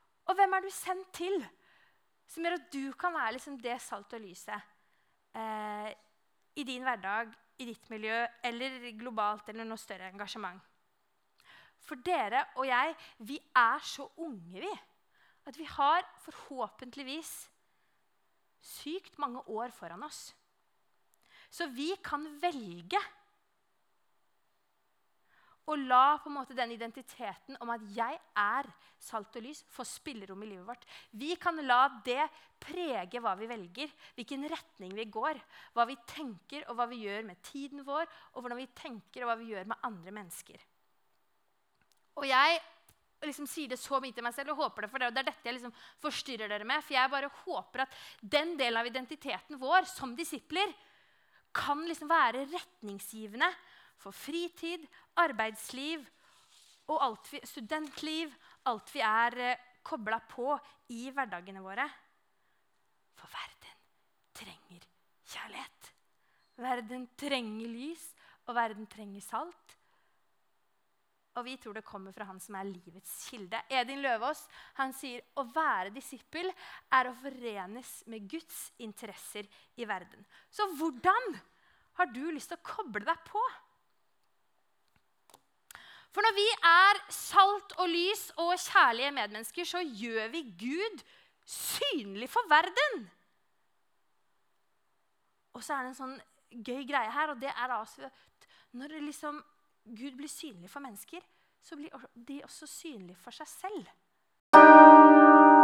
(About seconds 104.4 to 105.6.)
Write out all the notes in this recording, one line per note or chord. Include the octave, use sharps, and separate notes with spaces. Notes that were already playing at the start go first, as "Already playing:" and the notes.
D4 D#4 G4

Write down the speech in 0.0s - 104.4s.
Og hvem er du sendt til? Som gjør at du kan være liksom det salt og lyset eh, i din hverdag, i ditt miljø eller globalt eller noe større engasjement. For dere og jeg, vi er så unge, vi. at vi har forhåpentligvis sykt mange år foran oss. Så vi kan velge å la på en måte den identiteten om at 'jeg er salt og lys', få spillerom i livet vårt. Vi kan la det prege hva vi velger, hvilken retning vi går. Hva vi tenker og hva vi gjør med tiden vår, og hvordan vi tenker og hva vi gjør med andre mennesker. Og jeg liksom sier det så mye til meg selv og håper det, for dere. og det er dette jeg liksom forstyrrer dere med. For jeg bare håper at den delen av identiteten vår som disipler kan liksom være retningsgivende for fritid, arbeidsliv og alt vi, studentliv, alt vi er eh, kobla på i hverdagene våre. For verden trenger kjærlighet. Verden trenger lys, og verden trenger salt. Og vi tror det kommer fra han som er livets kilde. Edin Løvaas han sier å være disippel er å forenes med Guds interesser i verden. Så hvordan har du lyst til å koble deg på? For når vi er salt og lys og kjærlige medmennesker, så gjør vi Gud synlig for verden. Og så er det en sånn gøy greie her, og det er altså at når liksom Gud blir synlig for mennesker, så blir de også synlige for seg selv.